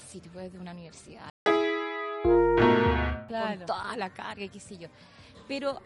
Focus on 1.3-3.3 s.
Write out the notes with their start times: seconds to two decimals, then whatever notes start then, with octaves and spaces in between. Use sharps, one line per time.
1.46 E4 G#4 B6
2.25 G1 F4 A#4
2.57 G#2 B2 A3
2.86 D2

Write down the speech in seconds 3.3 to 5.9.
Claro. con toda la carga y qué sé yo. Pero